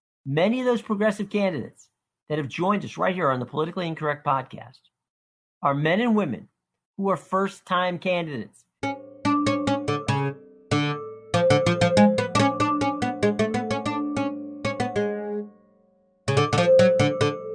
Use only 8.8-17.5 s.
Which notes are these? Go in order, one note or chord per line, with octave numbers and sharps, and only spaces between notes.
C#4
D4
C#4
C#4
D3
C#3
D3
F3
D3
F3
F3
G#3
B3
D4
C#4
D4
C#4
B3
G#3
A3
B3
C#4
D4
C#4
C#4
B3
G#3
C#3
D3
D3
F3
F#3
D3
D3